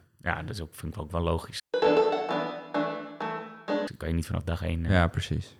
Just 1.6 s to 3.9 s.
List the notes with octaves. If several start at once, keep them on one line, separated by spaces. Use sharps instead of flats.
B4
E3 B3 D4 A4
A4
F#5
E3 B3 D4
E3 A3 D4
E3 A3
G#3 B3 D4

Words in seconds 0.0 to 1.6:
Ja, dat is ook, vind ik ook wel logisch.